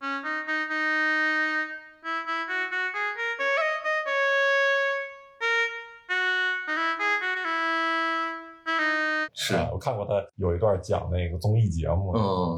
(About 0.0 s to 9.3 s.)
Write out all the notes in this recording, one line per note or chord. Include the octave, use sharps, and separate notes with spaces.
C#4
D#4
D#4
D#4
E4
E4
F#4
F#4
G#4
A#4
C#5
E5
D#5
D#5
C#5
A#4
F#4
D#4
E4
G#4
F#4
F#4
E4
E4
D#4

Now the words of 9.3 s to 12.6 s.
是。啊，我看过他有一段讲那个综艺节目，嗯。